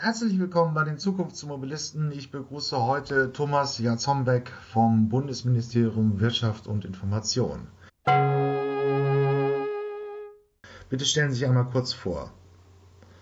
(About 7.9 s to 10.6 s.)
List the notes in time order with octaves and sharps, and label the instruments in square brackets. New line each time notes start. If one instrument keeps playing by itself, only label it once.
[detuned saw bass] C#3 [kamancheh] G#4 [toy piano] B4 F#5 C6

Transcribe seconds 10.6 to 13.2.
Bitte stellen Sie sich einmal kurz vor.